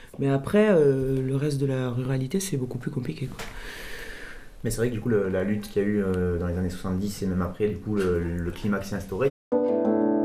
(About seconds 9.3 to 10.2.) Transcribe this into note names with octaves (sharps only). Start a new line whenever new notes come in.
B3 D4
A2
A2 A3
D4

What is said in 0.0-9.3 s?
Mais après, le reste de la ruralité, c'est beaucoup plus compliqué. Mais c'est vrai que du coup, le- la lutte qu'il y a eu euh, dans les années 70 et même après, du coup, le, le climat qui s'est instauré, il